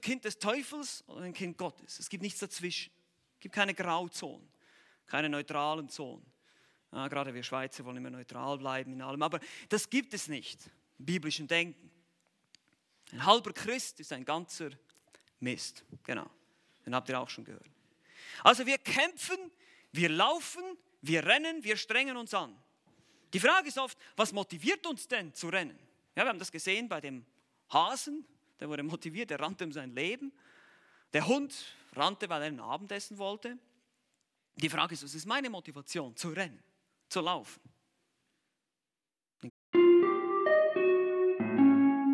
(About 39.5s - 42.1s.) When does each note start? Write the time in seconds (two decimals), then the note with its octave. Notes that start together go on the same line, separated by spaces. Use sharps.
39.75 F4
40.03 G4
40.46 D#5
40.76 F#4
41.40 A2
41.58 C#4